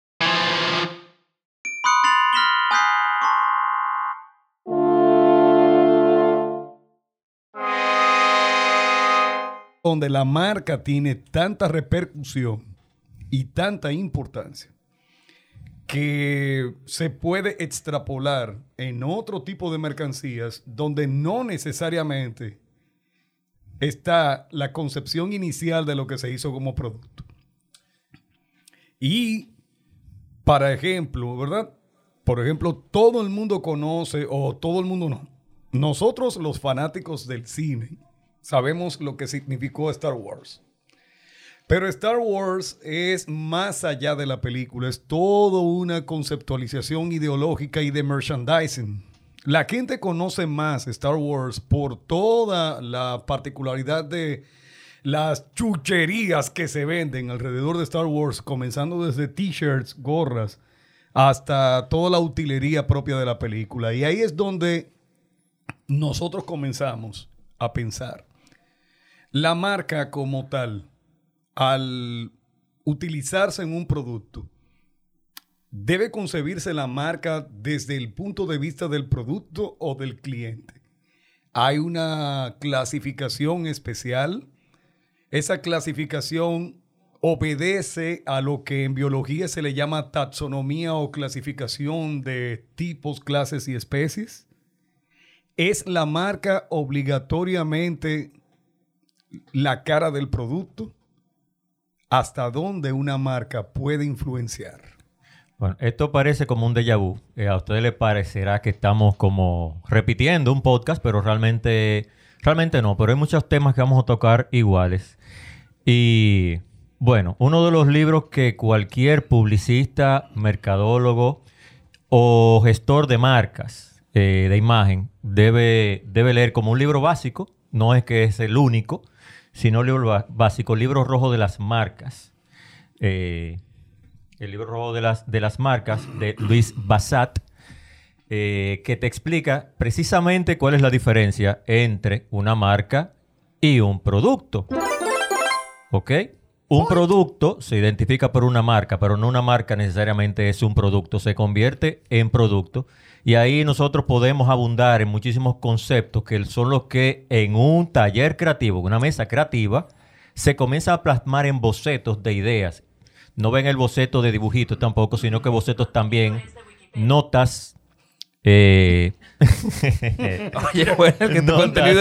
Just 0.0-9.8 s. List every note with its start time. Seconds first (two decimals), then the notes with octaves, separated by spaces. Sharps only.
0.21 E3 F3
1.65 D7
1.84 B5 C6 D#6 F#6 C#7
2.04 C6 A6 C7 F7 F#7
2.33 F6 A#6 B6 E7 F#7 G7
2.71 G#5 D#6 F#6 G6 B6 C7
3.22 A5 C6 C#6
4.68 D3 A3 F4
7.57 G#3 B3 C4 D#5 C6 D#6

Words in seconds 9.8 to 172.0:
donde la marca tiene tanta repercusión y tanta importancia que se puede extrapolar en otro tipo de mercancías donde no necesariamente está la concepción inicial de lo que se hizo como producto. Y, para ejemplo, ¿verdad? Por ejemplo, todo el mundo conoce, o todo el mundo no. Nosotros, los fanáticos del cine, sabemos lo que significó Star Wars. Pero Star Wars es más allá de la película, es toda una conceptualización ideológica y de merchandising. La gente conoce más Star Wars por toda la particularidad de las chucherías que se venden alrededor de Star Wars, comenzando desde t-shirts, gorras, hasta toda la utilería propia de la película. Y ahí es donde nosotros comenzamos a pensar. La marca como tal al utilizarse en un producto, debe concebirse la marca desde el punto de vista del producto o del cliente. Hay una clasificación especial. Esa clasificación obedece a lo que en biología se le llama taxonomía o clasificación de tipos, clases y especies. Es la marca obligatoriamente la cara del producto hasta dónde una marca puede influenciar. Bueno, esto parece como un déjà vu. Eh, a ustedes les parecerá que estamos como repitiendo un podcast, pero realmente, realmente no. Pero hay muchos temas que vamos a tocar iguales. Y bueno, uno de los libros que cualquier publicista, mercadólogo o gestor de marcas eh, de imagen debe, debe leer como un libro básico. No es que es el único, sino libro básico, libro rojo de las marcas. Eh, el libro rojo de las, de las marcas de Luis Bassat, eh, que te explica precisamente cuál es la diferencia entre una marca y un producto. ¿Ok? Un producto se identifica por una marca, pero no una marca necesariamente es un producto, se convierte en producto. Y ahí nosotros podemos abundar en muchísimos conceptos que son los que en un taller creativo, una mesa creativa, se comienza a plasmar en bocetos de ideas. No ven el boceto de dibujitos tampoco, sino que bocetos también, notas. Eh... Oye, bueno, el que tu contenido